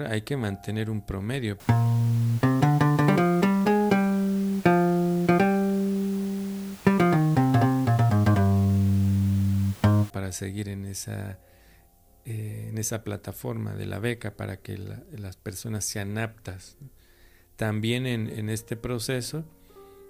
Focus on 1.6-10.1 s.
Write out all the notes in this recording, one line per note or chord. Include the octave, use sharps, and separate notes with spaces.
A#2
C3
D3
D3
D3
G3
F3
G3
G#3
G3
F3
F3
G3
G3
F3
D#3
C3
A#2
C3
A#2
A#2
G#2
G#2
G2
G#2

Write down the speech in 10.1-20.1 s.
para seguir en esa, eh, en esa plataforma de la beca para que las personas sean aptas también en, este proceso